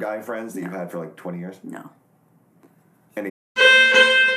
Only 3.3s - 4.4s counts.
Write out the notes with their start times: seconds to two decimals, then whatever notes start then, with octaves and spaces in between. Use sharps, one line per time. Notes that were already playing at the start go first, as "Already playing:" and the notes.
3.57 C5
3.92 C5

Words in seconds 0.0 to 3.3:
guy friends that you've had for like twenty years? no. Any